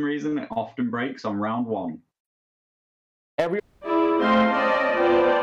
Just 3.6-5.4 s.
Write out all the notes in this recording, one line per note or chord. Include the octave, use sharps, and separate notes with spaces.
E4 G#4 D5
A3 C4 C5 D#5 F5 C6
C4 C#4 D5 D#5 A5
B3 F4 C5 D5 G5 A5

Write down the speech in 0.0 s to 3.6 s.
reason it often breaks on round one. Every